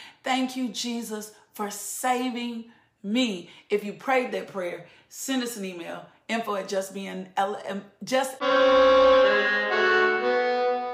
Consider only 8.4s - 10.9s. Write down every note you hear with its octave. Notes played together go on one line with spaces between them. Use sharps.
C4 C#4
G#3
A3 F#4 F#5
B3